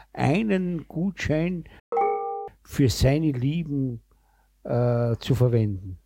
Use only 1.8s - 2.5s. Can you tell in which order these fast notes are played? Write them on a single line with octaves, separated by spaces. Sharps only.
A#4 G5 G#4